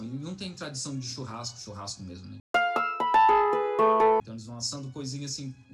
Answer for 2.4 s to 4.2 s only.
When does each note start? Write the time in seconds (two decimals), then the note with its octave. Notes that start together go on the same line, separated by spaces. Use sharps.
2.54 F5
2.76 E6
3.00 B5
3.14 A5
3.29 G#4
3.53 B4
3.79 A3
4.00 A4